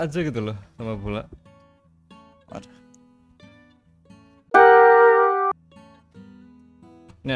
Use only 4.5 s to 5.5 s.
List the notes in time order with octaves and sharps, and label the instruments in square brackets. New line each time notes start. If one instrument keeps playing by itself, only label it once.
[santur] G4 F#5 [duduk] A#4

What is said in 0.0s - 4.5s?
aja gitu loh sama bola Waduh.